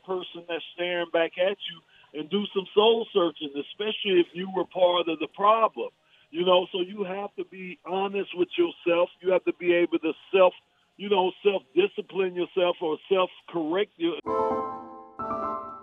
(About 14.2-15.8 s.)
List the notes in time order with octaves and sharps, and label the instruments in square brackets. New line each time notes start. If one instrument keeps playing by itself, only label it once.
[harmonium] C4 E4 A4 [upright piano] C6
[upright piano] A5
G5 C6
[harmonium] A3 D4 G4 [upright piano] E6
[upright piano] D6
C6 E6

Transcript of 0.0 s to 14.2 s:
person that's staring back at you and do some soul searching, especially if you were part of the problem. You know, so you have to be honest with yourself. You have to be able to self, you know, self discipline yourself or self correct you,